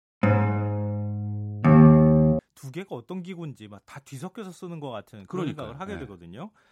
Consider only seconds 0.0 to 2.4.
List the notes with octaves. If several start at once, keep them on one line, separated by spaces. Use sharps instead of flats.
G#2
D#2